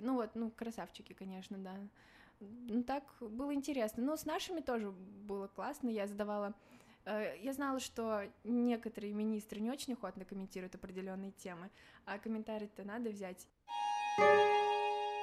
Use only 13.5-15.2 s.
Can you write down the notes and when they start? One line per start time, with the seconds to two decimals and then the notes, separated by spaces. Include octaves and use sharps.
13.70 G#5 A#5
14.18 G#4 D5